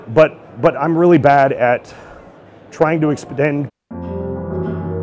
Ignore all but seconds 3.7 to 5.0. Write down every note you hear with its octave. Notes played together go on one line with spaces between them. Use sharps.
F2
G3
C3
E3
F#2
F#2
D#3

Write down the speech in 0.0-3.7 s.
but but I'm really bad at trying to extend